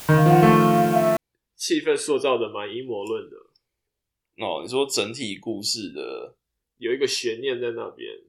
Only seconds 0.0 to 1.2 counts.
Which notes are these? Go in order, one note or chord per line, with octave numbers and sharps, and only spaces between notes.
D#3
F5
F3
F#5
A3 F5
E5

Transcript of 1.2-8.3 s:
气氛塑造的蛮阴谋论的哦，你说整体故事的有一个悬念在那边，